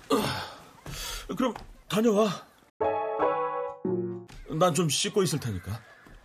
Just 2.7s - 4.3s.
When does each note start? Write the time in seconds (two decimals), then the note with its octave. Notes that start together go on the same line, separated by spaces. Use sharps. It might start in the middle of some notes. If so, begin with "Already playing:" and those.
2.80 A4 C#5 D#5 E5 G#5
3.19 B4 C#5 G5 G#5 C#6 E6
3.85 A#2 F#3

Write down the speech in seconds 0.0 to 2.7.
그럼 다녀와.